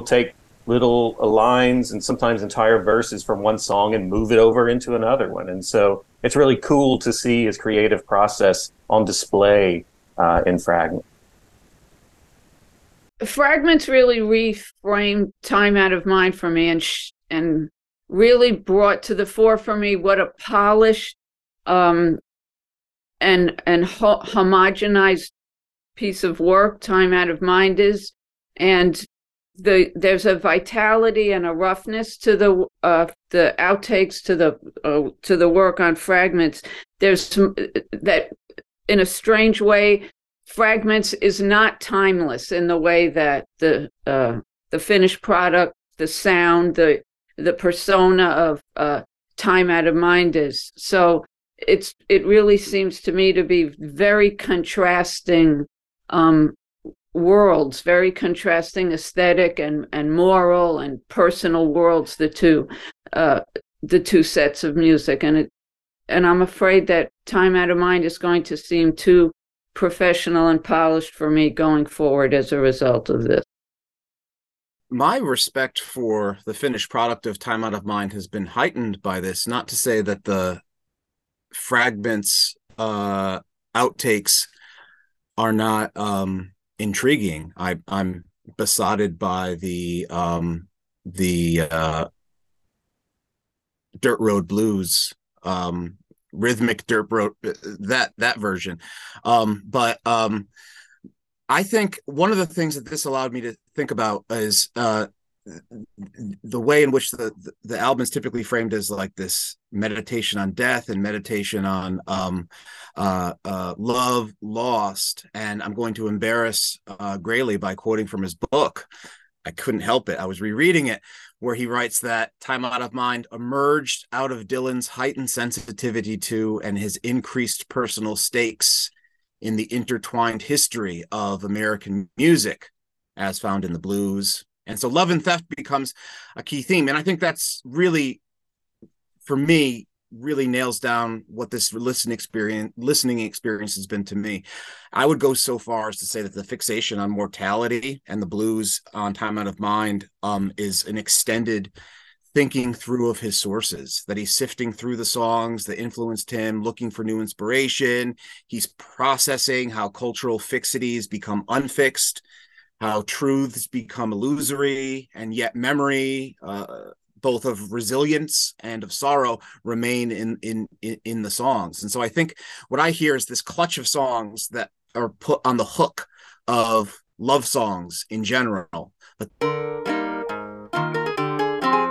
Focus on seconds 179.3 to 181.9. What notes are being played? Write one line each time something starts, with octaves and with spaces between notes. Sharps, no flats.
D3 A#4
G3 A#3 D#4
G#2
D#3 A#3 F4
A#4
G#4
D3 G4
G#4
F3 C4 G4
G#4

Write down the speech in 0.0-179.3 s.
take little lines and sometimes entire verses from one song and move it over into another one. And so it's really cool to see his creative process on display uh, in Fragment. Fragments really reframed time out of mind for me and sh- and really brought to the fore for me what a polished um, and and ho- homogenized piece of work time out of mind is and the there's a vitality and a roughness to the uh, the outtakes to the uh, to the work on fragments. There's some that in a strange way, fragments is not timeless in the way that the uh, the finished product, the sound, the the persona of uh, time out of mind is. So it's it really seems to me to be very contrasting um, worlds, very contrasting aesthetic and, and moral and personal worlds, the two uh, the two sets of music. And it and I'm afraid that Time Out of Mind is going to seem too professional and polished for me going forward as a result of this. My respect for the finished product of Time Out of Mind has been heightened by this. Not to say that the fragments, uh, outtakes are not um, intriguing. I, I'm besotted by the um, the uh, dirt road blues um, rhythmic dirt road that that version um, but um, i think one of the things that this allowed me to think about is uh, the way in which the, the, the album is typically framed as like this meditation on death and meditation on um, uh, uh, love lost. And I'm going to embarrass uh, Graley by quoting from his book. I couldn't help it. I was rereading it where he writes that Time Out of Mind emerged out of Dylan's heightened sensitivity to and his increased personal stakes in the intertwined history of American music, as found in the blues. And so love and theft becomes a key theme. And I think that's really, for me, really nails down what this listening experience listening experience has been to me. I would go so far as to say that the fixation on mortality and the blues on time out of mind um, is an extended thinking through of his sources that he's sifting through the songs that influenced him looking for new inspiration he's processing how cultural fixities become unfixed how truths become illusory and yet memory uh, both of resilience and of sorrow remain in, in in the songs. And so i think what i hear is this clutch of songs that are put on the hook of love songs in general but